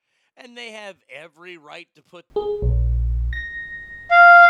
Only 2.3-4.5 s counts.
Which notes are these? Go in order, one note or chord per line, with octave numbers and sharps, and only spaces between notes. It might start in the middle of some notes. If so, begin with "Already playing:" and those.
G#4
A#1
A#6
F5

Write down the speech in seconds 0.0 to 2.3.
And they have every right to put